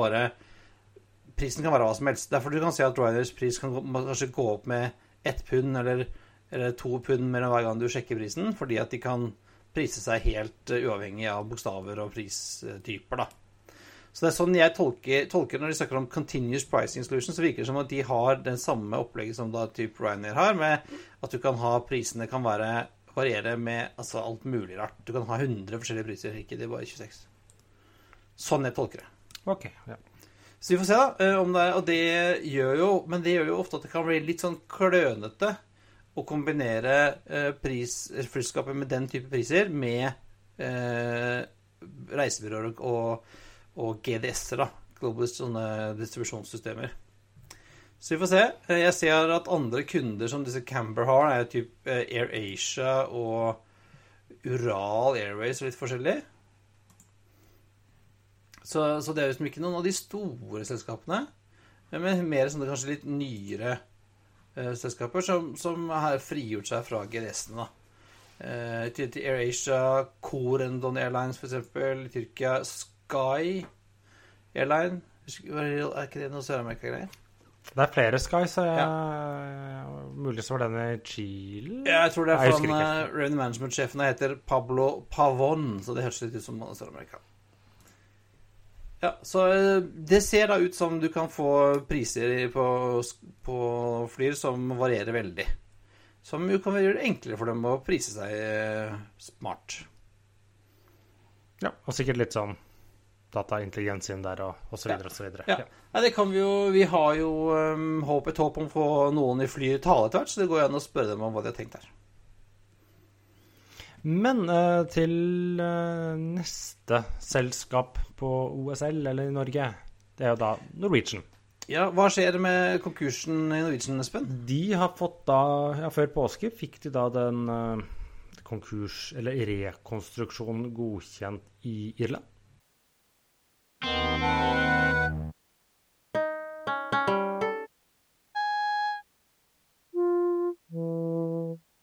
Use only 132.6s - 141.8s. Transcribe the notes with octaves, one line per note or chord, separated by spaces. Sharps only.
D#2 D#3 B3 C4
D#3 B4 F#5 A5
F#6
D#4
C#4
C#4
G3
A4
G#5
F4
E3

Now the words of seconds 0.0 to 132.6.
bare Prisen kan være hva som helst. Derfor du kan se at Ryanairs pris kan gå, kanskje gå opp med ett pund eller, eller to pund mellom hver gang du sjekker prisen, fordi at de kan prise seg helt eh, uavhengig av bokstaver og pristyper, da. Så det er sånn jeg tolker, tolker når de snakker om continuous pricing solution, så virker det som at de har den samme opplegget som da type Ryanair har, med at du kan ha prisene kan være variere med altså alt mulig rart. Du kan ha 100 forskjellige priser, ikke det er bare 26. Sånn jeg tolker det. Ok, ja. Så vi får se, da. eh, Om det er, og det gjør jo Men det gjør jo ofte at det kan bli litt sånn klønete å kombinere eh, pris, flyselskapet med den type priser med eh, reisebyråer og, og GDS-er, da. Global sånne distribusjonssystemer. Så vi får se. Eh, Jeg ser at andre kunder som disse Camber har, er typ AirAsia Air Asia og Ural Airways og litt forskjellig. Så, så det er liksom ikke noen av de store selskapene, men mer sånne kanskje litt nyere uh, selskaper som, som har frigjort seg fra GDS-ene. da. Uh, til, til AirAsia, Corendon Airlines f.eks., i Tyrkia, Sky Airline Er ikke det noe Sør-Amerika-greier? Det er flere Skies. Ja. Mulig så var den i Chile? Ja, jeg tror det er fra husker. Revenue Management-sjefen heter Pablo Pavon, så det høres litt ut som Sør-Amerika. Ja, så eh, det ser da ut som du kan få priser på, på flyr som varierer veldig. Som jo kan gjøre det enklere for dem å prise seg eh, smart. Ja, og sikkert litt sånn dataintelligens inn der, og, osv. og så videre. Ja. Det kan vi jo Vi har jo um, håp, et håp om å få noen i flyet tale etter hvert, så det går an å spørre dem om hva de har tenkt der. Men uh, til uh, neste selskap på OSL, eller i Norge, det er jo da Norwegian. Ja, Hva skjer med konkursen i Norwegian, Espen? De har fått da, ja, før påske fikk de da den uh, konkurs eller rekonstruksjonen godkjent i Irland.